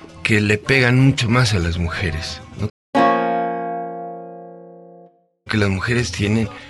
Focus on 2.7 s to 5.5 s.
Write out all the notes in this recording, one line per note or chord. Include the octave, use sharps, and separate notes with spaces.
F3 A#3 C#4